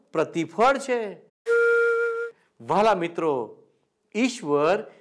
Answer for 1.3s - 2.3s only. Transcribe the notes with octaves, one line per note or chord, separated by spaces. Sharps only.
A#4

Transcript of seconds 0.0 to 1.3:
પ્રતિફળ છે.